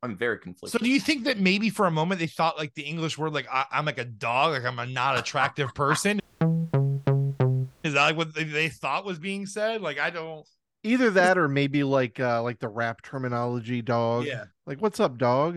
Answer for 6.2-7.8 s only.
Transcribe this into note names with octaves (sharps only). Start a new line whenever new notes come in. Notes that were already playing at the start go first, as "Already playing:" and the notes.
E3
C#3
C#3
C3